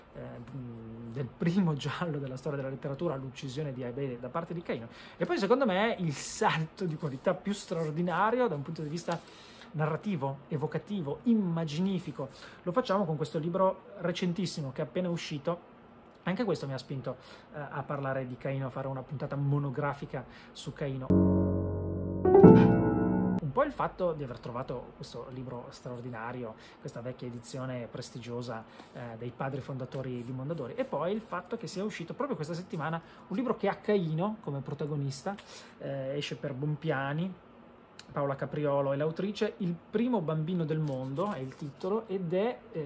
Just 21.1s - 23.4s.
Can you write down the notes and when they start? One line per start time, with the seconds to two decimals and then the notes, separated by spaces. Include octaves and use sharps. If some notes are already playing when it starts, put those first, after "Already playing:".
Already playing: F#1 F#2 E3
22.25 F#4
22.34 G4
22.43 B1 A2 E3 A4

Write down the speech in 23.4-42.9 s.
Un po' il fatto di aver trovato questo libro straordinario, questa vecchia edizione prestigiosa eh, dei padri fondatori di Mondadori, e poi il fatto che sia uscito proprio questa settimana un libro che ha Caino come protagonista, eh, esce per Bompiani, Paola Capriolo è l'autrice, Il primo bambino del mondo è il titolo ed è eh,